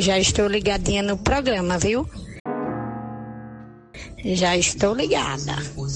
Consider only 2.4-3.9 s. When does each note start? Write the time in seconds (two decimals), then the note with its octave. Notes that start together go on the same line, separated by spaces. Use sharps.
2.45 D3 G#3 A#3 B3
2.64 D2 A#2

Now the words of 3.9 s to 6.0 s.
Já estou ligada.